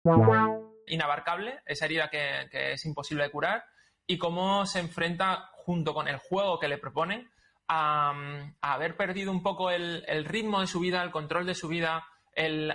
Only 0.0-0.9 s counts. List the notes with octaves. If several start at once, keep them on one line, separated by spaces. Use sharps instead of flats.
E3
A2
A3